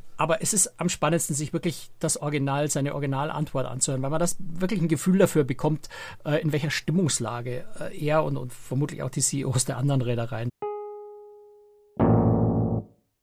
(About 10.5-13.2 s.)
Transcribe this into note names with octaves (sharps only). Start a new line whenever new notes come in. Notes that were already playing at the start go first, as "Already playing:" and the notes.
G#4
A1 F#2 A#2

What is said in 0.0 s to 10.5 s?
Aber es ist am spannendsten, sich wirklich das Original, seine Originalantwort anzuhören, weil man das wirklich ein Gefühl dafür bekommt, äh, in welcher Stimmungslage äh, er und, und vermutlich auch die CEOs der anderen Reedereien